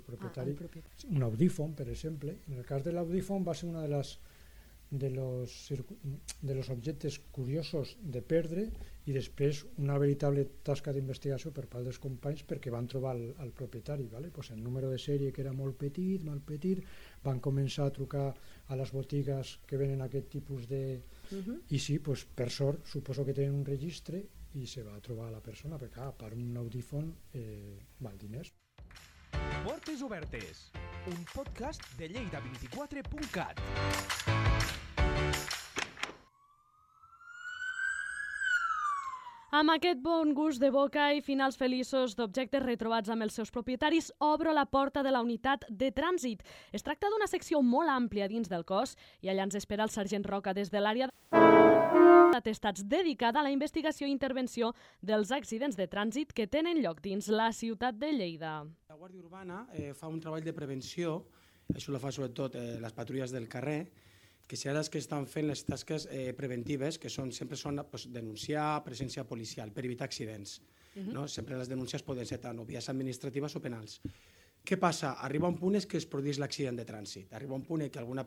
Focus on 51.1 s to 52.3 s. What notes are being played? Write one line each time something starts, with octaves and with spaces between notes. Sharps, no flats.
A#1 G#2 C#3 A3 D#4 E4
D#4 F4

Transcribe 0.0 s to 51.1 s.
propietari, ah, el propietari. un audífon per exemple, en el cas de l'audífon va ser una de les de los, de los objectes curiosos de perdre i després una veritable tasca d'investigació per part dels companys perquè van trobar el, el propietari. Vale? Pues el número de sèrie que era molt petit, molt petit, van començar a trucar a les botigues que venen aquest tipus de... Uh -huh. I sí, pues, per sort, suposo que tenen un registre i se va trobar la persona, perquè clar, per un audífon eh, val diners. Portes Obertes, un podcast de lleida24.cat. Amb aquest bon gust de boca i finals feliços d'objectes retrobats amb els seus propietaris, obro la porta de la unitat de trànsit. Es tracta d'una secció molt àmplia dins del cos i allà ens espera el sergent Roca des de l'àrea